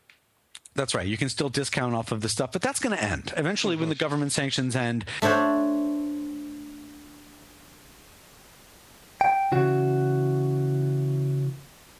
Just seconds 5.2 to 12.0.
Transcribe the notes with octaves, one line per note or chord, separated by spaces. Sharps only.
A3 D4 C5 C#5 F#5
G5
C#3 E3 F#4